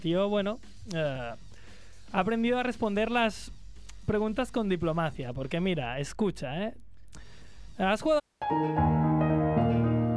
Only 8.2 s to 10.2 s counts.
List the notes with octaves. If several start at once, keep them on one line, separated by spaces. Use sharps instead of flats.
G#5
D#3 A#5
D#2 G#5
D#4
D#5
D#4
F5
A#2 F5
D#4